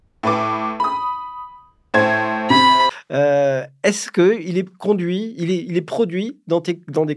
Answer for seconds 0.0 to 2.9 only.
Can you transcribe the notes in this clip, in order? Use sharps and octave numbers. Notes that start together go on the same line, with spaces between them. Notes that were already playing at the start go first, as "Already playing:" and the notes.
A2 B4 D6
B5 D#6
A2 C5 G#6
C3 B5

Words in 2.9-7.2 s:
euh, est-ce que il est conduit, il est, il est produit dans, tes- dans des